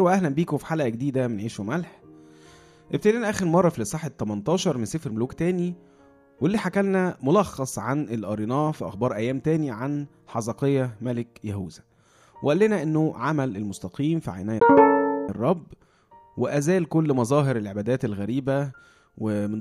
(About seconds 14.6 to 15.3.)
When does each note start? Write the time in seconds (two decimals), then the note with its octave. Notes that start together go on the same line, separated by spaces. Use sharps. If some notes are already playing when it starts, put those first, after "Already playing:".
14.61 A#4
14.69 C#4
14.77 A4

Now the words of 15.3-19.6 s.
الرب وأزال كل مظاهر العبادات الغريبة ومن